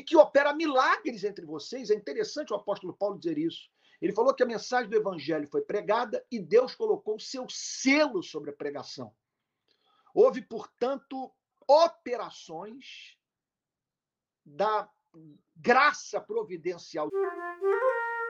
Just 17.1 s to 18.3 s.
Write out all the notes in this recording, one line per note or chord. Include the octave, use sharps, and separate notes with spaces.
G4
F4
F4
G4
A#4
C5
A#4